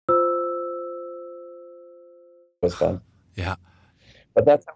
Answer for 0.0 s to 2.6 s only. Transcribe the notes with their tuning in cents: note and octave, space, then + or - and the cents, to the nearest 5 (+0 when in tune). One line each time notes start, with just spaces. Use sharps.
F4 +0 C5 -10 E6 +0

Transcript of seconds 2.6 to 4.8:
was fun. yeah, but that's how